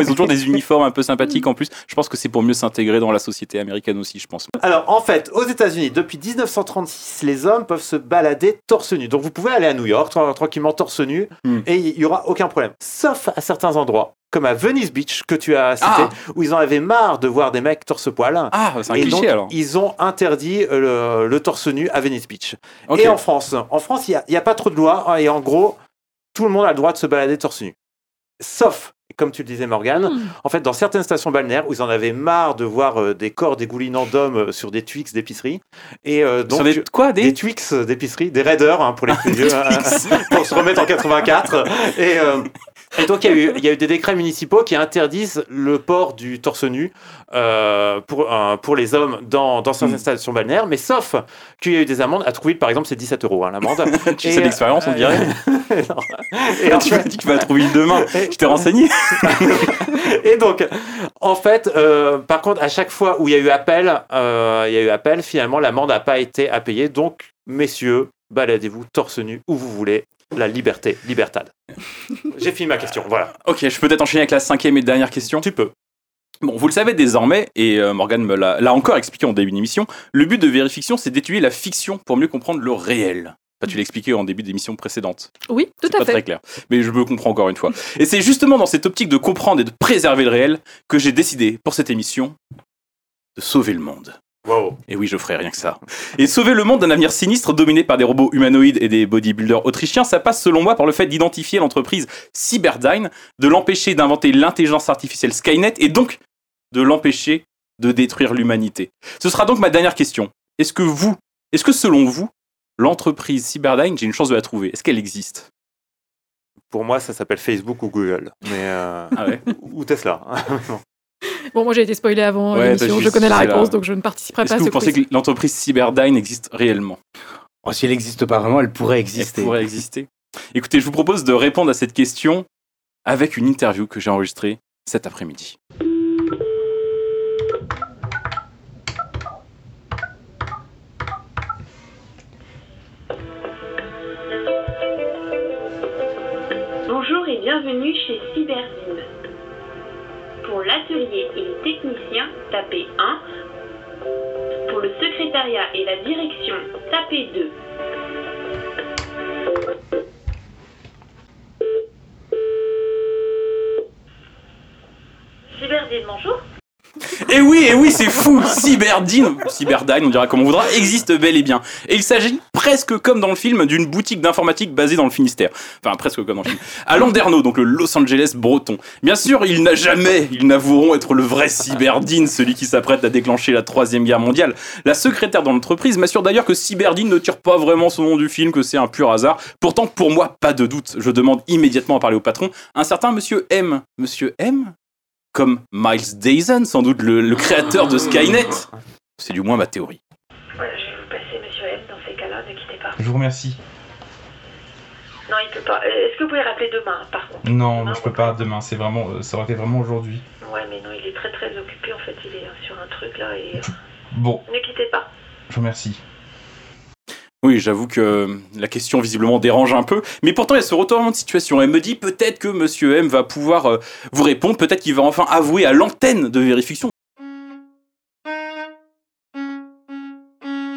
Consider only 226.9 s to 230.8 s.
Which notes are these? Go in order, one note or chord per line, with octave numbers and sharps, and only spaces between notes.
C#4
D#4
C#4
C#4
C#4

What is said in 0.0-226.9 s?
Ils ont toujours des uniformes un peu sympathiques en plus. Je pense que c'est pour mieux s'intégrer dans la société américaine aussi, je pense. Alors, en fait, aux États-Unis, depuis 1936, les hommes peuvent se balader torse nu. Donc, vous pouvez aller à New York tra- tranquillement torse nu Hmm. et il y aura aucun problème. Sauf à certains endroits, comme à Venice Beach que tu as cité, Ah. où ils en avaient marre de voir des mecs torse poil. Ah, c'est un et cliché donc, alors. ils ont interdit euh, le, le torse nu à Venice Beach. Et en France, en France, il n'y a, pas trop de lois hein, et en gros, tout le monde a le droit de se balader torse nu. Sauf, comme tu le disais Morgane, Hmm. en fait, dans certaines stations balnéaires où ils en avaient marre de voir euh, des corps dégoulinants d'hommes euh, sur des Twix d'épicerie. Et euh, donc, Sur des, quoi des des Twix d'épicerie, des Raiders hein, pour les plus vieux, hein, pour se remettre en 84. Et, euh, et donc, il y, a eu, il y a eu des décrets municipaux qui interdisent le port du torse nu euh, pour, euh, pour les hommes dans, dans certaines Mm. stations balnéaires, mais sauf qu'il y a eu des amendes. À Trouville, par exemple, c'est 17 euros hein, l'amende. Tu Et, sais l'expérience, on euh, dirait. Et en tu m'as dit que tu vas trouver demain. Et- Je t'ai renseigné. et donc, en fait, euh, par contre, à chaque fois où il y a eu appel, il y a eu appel, finalement, l'amende n'a pas été à payer. Donc, messieurs, baladez-vous torse nu où vous voulez. La liberté, libertad. J'ai fini ma question, voilà. Ok, je peux peut-être enchaîner avec la cinquième et dernière question. Tu peux. Bon, vous le savez désormais, et euh, Morgan me l'a encore expliqué en début d'émission, le but de Vérifiction, c'est d'étudier la fiction pour mieux comprendre le réel. Enfin, tu l'as expliqué en début d'émission précédente. Oui, tout C'est à pas fait. très clair. Mais je me comprends encore une fois. Et c'est justement dans cette optique de comprendre et de préserver le réel que j'ai décidé, pour cette émission, de sauver le monde. Wow. Et oui, je ferai rien que ça. Et sauver le monde d'un avenir sinistre dominé par des robots humanoïdes et des bodybuilders autrichiens, ça passe selon moi par le fait d'identifier l'entreprise Cyberdyne, de l'empêcher d'inventer l'intelligence artificielle Skynet et donc de l'empêcher de détruire l'humanité. Ce sera donc ma dernière question. Est-ce que vous, est-ce que selon vous, l'entreprise Cyberdyne, j'ai une chance de la trouver, est-ce qu'elle existe? Pour moi, ça s'appelle Facebook ou Google. Mais, euh, Ah ouais? ou Tesla. Bon, moi j'ai été spoilé avant Ouais, l'émission, t'as je connais la réponse, donc je ne participerai Est-ce pas à que ce vous pensez que l'entreprise Cyberdyne existe réellement? Oh, si elle n'existe pas vraiment, elle pourrait exister. Elle pourrait exister. Écoutez, je vous propose de répondre à cette question avec une interview que j'ai enregistrée cet après-midi. Bonjour et bienvenue chez Cyberdine. Pour l'atelier et les techniciens, tapez 1. Pour le secrétariat et la direction, tapez 2. Cyberdine, bonjour. Et oui, et oui, c'est fou Cyberdyne, Cyberdyne, on dira comme on voudra, existe bel et bien. Et il s'agit presque comme dans le film d'une boutique d'informatique basée dans le Finistère. Enfin, presque comme dans le film. À Landerneau, donc le Los Angeles breton. Bien sûr, il n'a jamais, ils n'avoueront être le vrai Cyberdyne, celui qui s'apprête à déclencher la troisième guerre mondiale. La secrétaire dans l'entreprise m'assure d'ailleurs que Cyberdyne ne tire pas vraiment son nom du film, que c'est un pur hasard. Pourtant, pour moi, pas de doute. Je demande immédiatement à parler au patron, un certain monsieur M. Monsieur M? Comme Miles Dyson, sans doute le, le créateur de Skynet. C'est du moins ma théorie. Voilà, je vais vous passer Monsieur M dans ces cas-là, ne quittez pas. Je vous remercie. Non, il peut pas. Euh, Est-ce que vous pouvez rappeler demain, par contre? Non, Demain, je peux pas demain, c'est vraiment, euh, ça aurait été vraiment aujourd'hui. Ouais, mais non, il est très très occupé en fait, il est sur un truc là et. euh, Bon, Ne quittez pas. je vous remercie. Oui, j'avoue que la question visiblement dérange un peu, mais pourtant il y a ce retournement de situation. Elle me dit peut-être que Monsieur M va pouvoir euh, vous répondre, peut-être qu'il va enfin avouer à l'antenne de vérification.